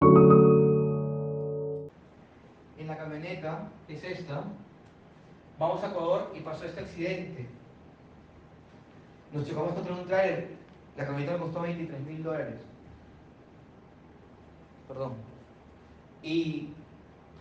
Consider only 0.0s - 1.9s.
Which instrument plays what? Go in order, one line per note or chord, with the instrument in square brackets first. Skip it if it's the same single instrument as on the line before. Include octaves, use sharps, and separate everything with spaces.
[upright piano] F#2 D3 F#3 A3 C#6
D#6
D#6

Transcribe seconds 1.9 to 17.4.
en la camioneta, que es esta, vamos a Ecuador y pasó este accidente. Nos chocamos contra un trailer, la camioneta me costó 23 mil dólares. Perdón. Y